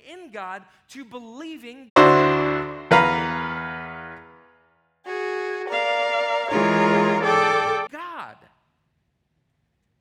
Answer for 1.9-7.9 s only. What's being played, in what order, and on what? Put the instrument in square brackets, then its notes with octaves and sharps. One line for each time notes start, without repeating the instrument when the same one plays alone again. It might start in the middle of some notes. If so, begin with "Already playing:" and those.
[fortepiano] D2 D4 E4 F#4 C5 D5
E2 B4 F5 A#5
[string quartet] F#4 G#4
A#4 D5 F5
E3 G#3 F4 G#4 A#4 C#5
G#4 A4 D5 G5 D6